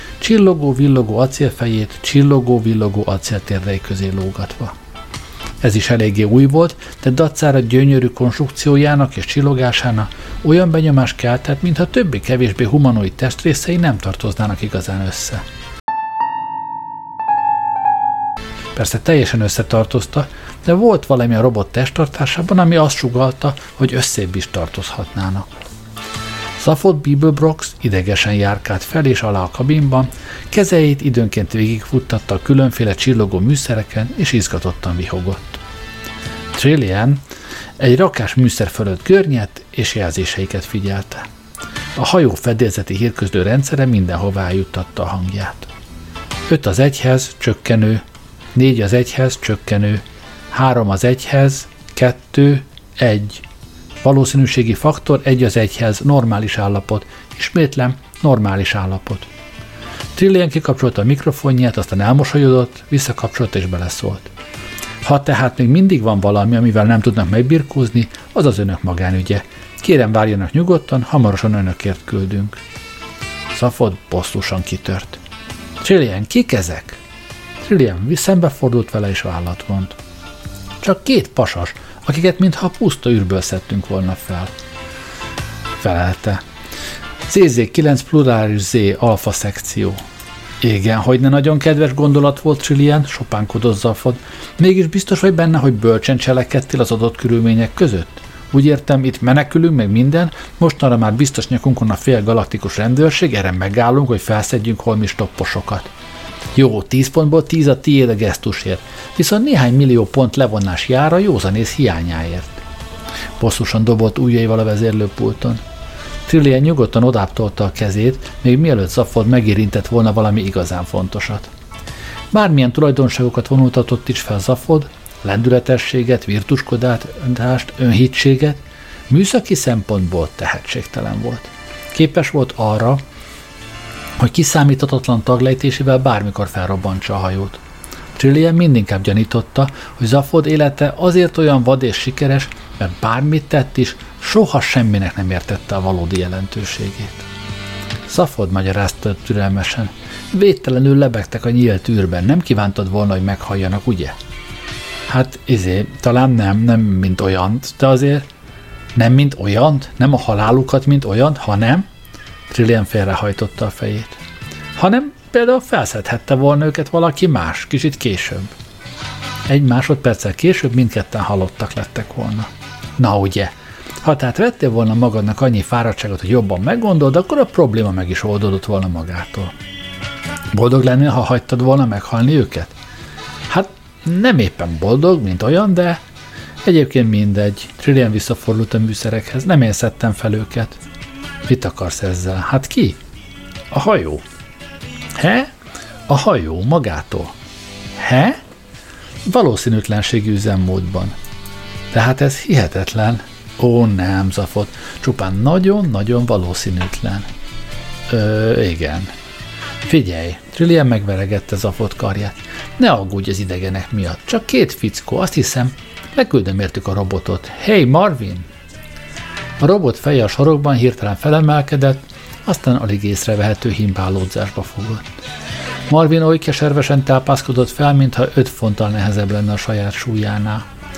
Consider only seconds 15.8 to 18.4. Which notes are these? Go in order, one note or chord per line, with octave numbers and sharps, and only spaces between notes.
A5
A#5
A5
G#5
A5
G5
G#5